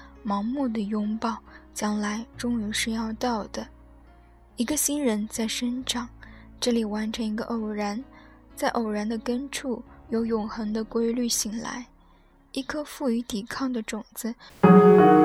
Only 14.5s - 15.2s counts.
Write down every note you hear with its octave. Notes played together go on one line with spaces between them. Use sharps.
F#3 G#4
D#3 F#4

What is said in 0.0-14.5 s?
盲目的拥抱将来，终于是要到的。一个新人在生长，这里完成一个偶然，在偶然的根处有永恒的规律醒来。一颗富于抵抗的种子，